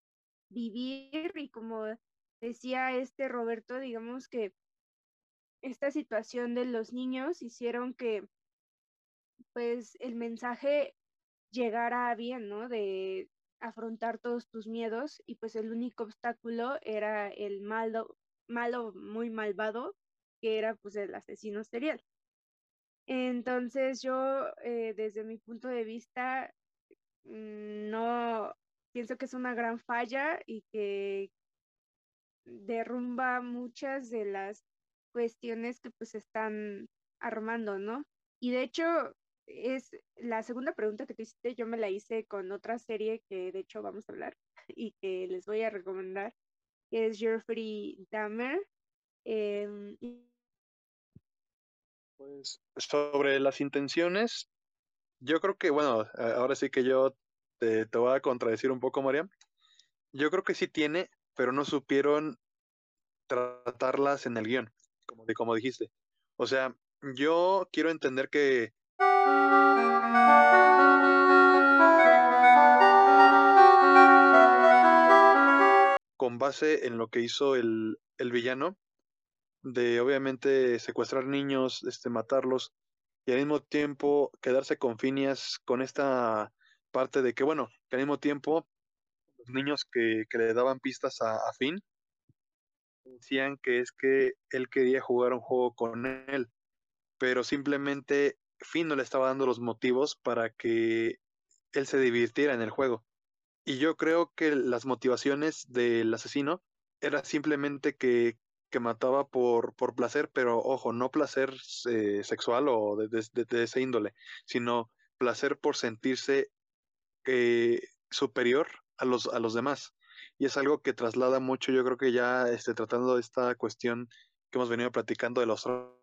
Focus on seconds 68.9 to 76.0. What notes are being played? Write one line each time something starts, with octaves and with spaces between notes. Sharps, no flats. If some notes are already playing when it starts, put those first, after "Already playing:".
G4 F#5
C#4
G4
A#3 G5
A#3
F#5
D4
F#4
C#4
F#4
C#4
C#4
E4
F#5
B3 E5
B3
F#5
D4
G4 A#5
C#4
A#5
G4
F#4 G5
C#4
G5
F#4
B3 E5
B3
E5
F#5
E4
G4 E5
C#4
C#5
G4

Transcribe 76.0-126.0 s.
con base en lo que hizo el, el villano, de obviamente secuestrar niños, este, matarlos, y al mismo tiempo quedarse con Phineas con esta parte de que, bueno, que al mismo tiempo los niños que, que le daban pistas a, a Finn decían que es que él quería jugar un juego con él, pero simplemente Finn no le estaba dando los motivos para que él se divirtiera en el juego. Y yo creo que las motivaciones del asesino era simplemente que, que mataba por, por placer, pero ojo, no placer eh, sexual o de, de, de, ese índole, sino placer por sentirse eh, superior a los, a los demás. Y es algo que traslada mucho, yo creo que ya este, tratando esta cuestión que hemos venido platicando de los